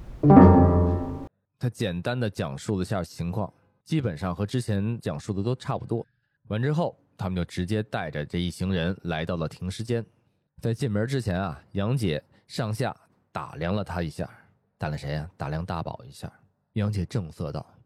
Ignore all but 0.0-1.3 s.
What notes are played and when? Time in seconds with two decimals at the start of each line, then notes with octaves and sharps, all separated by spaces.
0.23 D3
0.30 G3
0.36 F#2
0.43 F2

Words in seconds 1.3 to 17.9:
他简单的讲述了一下情况，基本上和之前讲述的都差不多。完之后，他们就直接带着这一行人来到了停尸间。在进门之前啊，杨姐上下打量了他一下，打量谁呀？打量大宝一下。杨姐正色道